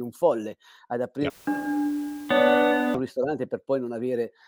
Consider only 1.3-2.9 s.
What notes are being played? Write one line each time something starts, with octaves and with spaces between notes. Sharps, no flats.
D4
B3 D4 C#5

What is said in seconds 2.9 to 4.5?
un ristorante per poi non avere